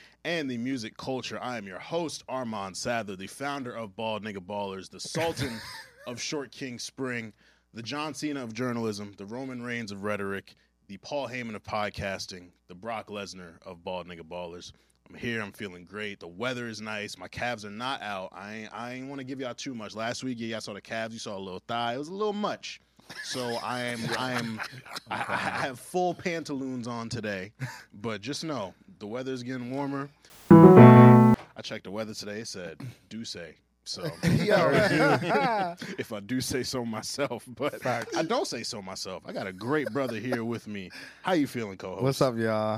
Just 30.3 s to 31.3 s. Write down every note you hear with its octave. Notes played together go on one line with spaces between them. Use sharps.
E3
F#3
B2 A3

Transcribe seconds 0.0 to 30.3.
and the music culture. I am your host, Armand Sadler, the founder of Bald Nigga Ballers, the Sultan of Short King Spring, the John Cena of journalism, the Roman Reigns of rhetoric, the Paul Heyman of podcasting, the Brock Lesnar of Bald Nigga Ballers. I'm here. I'm feeling great. The weather is nice. My calves are not out. I ain't, I ain't want to give y'all too much. Last week, yeah, y'all saw the calves. You saw a little thigh. It was a little much. So I am I am I, have full pantaloons on today, but just know the weather is getting warmer.